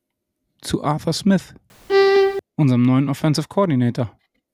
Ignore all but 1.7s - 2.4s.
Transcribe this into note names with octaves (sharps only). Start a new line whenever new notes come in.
G4